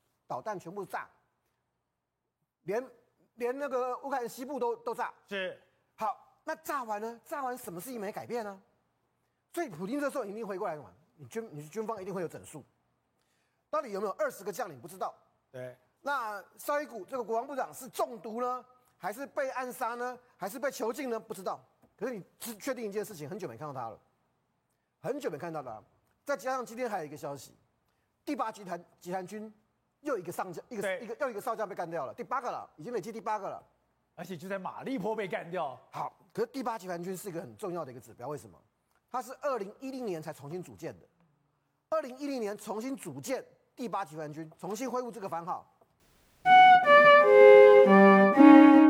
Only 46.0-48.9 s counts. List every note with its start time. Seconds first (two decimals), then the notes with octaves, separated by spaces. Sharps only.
46.47 F#5
46.85 D5
47.23 G#4 C5
47.88 G3 D5
48.35 C#4 D#4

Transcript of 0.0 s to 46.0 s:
导弹全部炸，连连那个乌克兰西部都都炸，是好。”那炸完呢？炸完什么事情没改变呢？所以普京这时候一定回过来干嘛？你军你军方一定会有整数，到底有没有二十个将领不知道。对。那绍伊古这个国防部长是中毒呢，还是被暗杀呢，还是被囚禁呢？不知道。可是你只确定一件事情，很久没看到他了，很久没看到他。再加上今天还有一个消息，第八集团集团军又一个上将，一个一个又一个少将被干掉了，第八个了，已经累计第八个了。而且就在马利坡被干掉。好，可是第八集团军是一个很重要的一个指标，为什么？它是二零一零年才重新组建的，二零一零年重新组建第八集团军，重新恢复这个番号，